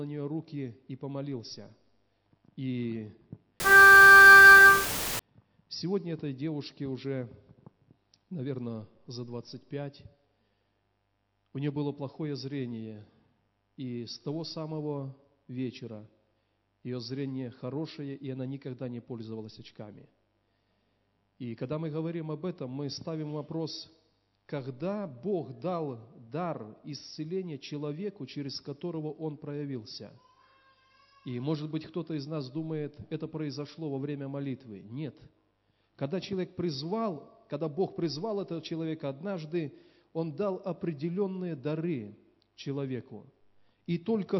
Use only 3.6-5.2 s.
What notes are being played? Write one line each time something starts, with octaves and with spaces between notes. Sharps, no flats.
G4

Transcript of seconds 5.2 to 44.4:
сегодня этой девушке уже, наверное, за 25, у нее было плохое зрение, и с того самого вечера ее зрение хорошее, и она никогда не пользовалась очками. И когда мы говорим об этом, мы ставим вопрос, когда Бог дал дар исцеления человеку, через которого он проявился. И, может быть, кто-то из нас думает, это произошло во время молитвы. Нет. Когда человек призвал, когда Бог призвал этого человека однажды, он дал определенные дары человеку. И только